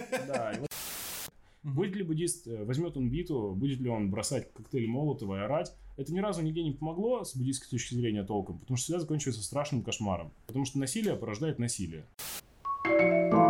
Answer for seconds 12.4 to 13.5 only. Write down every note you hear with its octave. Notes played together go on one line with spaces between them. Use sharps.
C#6
E4 F#4 D5 C7
F3 F#4 C#7
E5
E3 A3 F5 C6 D6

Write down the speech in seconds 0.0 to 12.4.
Да, и вот Будет ли буддист, э, возьмет он биту, будет ли он бросать коктейли Молотова и орать, это ни разу нигде не помогло с буддийской точки зрения толком, потому что всегда заканчивается страшным кошмаром. Потому что насилие порождает насилие.